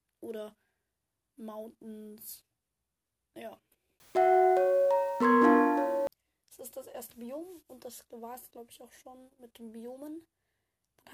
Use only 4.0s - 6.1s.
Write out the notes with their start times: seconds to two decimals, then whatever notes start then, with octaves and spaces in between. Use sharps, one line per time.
4.15 F#4 E5 F#5
4.57 C#5
4.91 A#5
5.20 B3 A#4 C6 C#6 G#6
5.42 D4 E4 F4 F5 A5
5.77 C#5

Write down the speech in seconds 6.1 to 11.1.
Das ist das erste Biom und das war es, glaube ich, auch schon mit den Biomen. Dann